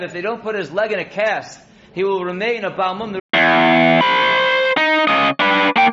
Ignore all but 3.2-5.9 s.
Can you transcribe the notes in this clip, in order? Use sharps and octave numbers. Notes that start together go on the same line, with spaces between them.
E2
C5 B5
D#4
C#3 D#5
D4 B4
A#3 G5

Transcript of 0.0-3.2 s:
If they don't put his leg in a cast, he will remain a balmum the